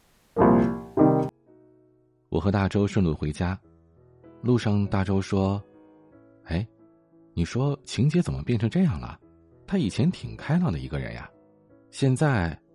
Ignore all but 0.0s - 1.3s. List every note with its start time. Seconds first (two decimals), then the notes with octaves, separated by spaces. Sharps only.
0.36 C2 A#2 F3 A#3
0.97 C3 D#3 G3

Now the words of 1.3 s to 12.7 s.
我和大周顺路回家，路上大周说：“哎，你说晴姐怎么变成这样了？她以前挺开朗的一个人呀，现在